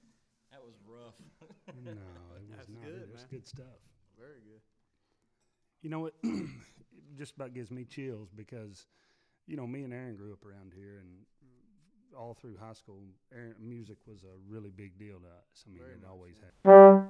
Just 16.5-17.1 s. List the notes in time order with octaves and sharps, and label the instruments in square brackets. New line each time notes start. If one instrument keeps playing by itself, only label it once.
[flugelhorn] G3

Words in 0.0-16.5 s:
That was rough. no, it was That's not. good, it was man. good stuff. Very good. You know, it, it just about gives me chills because, you know, me and Aaron grew up around here, and mm. All through high school, music was a really big deal to us. I mean, Very it much, always yeah.